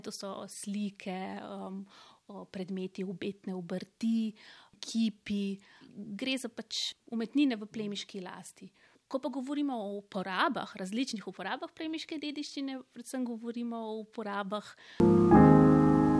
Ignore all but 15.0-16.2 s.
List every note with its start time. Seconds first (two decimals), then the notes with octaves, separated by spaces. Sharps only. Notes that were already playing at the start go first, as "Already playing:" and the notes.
Already playing: G#2 F3 A#3
15.31 D#2 D#3 G#3 C4 G#5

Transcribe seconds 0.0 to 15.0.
To so slike, um, predmeti umetne obrti, kipi, gre za pač umetnine v plemiški lasti. Ko pa govorimo o uporabah, različnih uporabah plemiške dediščine, predvsem govorimo o uporabah